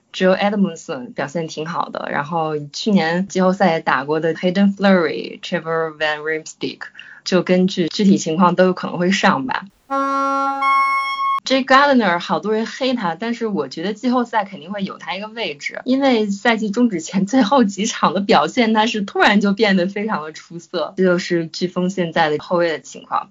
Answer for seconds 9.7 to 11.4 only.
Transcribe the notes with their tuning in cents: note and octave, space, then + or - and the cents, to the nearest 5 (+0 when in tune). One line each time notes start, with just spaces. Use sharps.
C#4 -20
C#6 -25